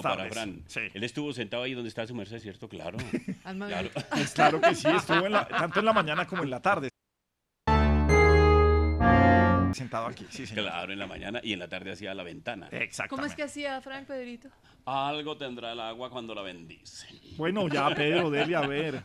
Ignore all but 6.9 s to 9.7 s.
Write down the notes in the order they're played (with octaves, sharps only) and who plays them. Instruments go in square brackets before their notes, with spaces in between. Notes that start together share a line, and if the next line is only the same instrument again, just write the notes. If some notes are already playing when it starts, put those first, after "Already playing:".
[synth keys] D2 A3 A5
[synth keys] D#2 C7 [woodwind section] G#4
[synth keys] B1 F#2 [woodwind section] F3 A#3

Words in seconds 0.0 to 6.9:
para tardes. Fran. Sí. Él estuvo sentado ahí donde está su merced, ¿cierto? Claro. Alma Claro. Pues claro que sí, estuvo en la- tanto en la mañana como en la tarde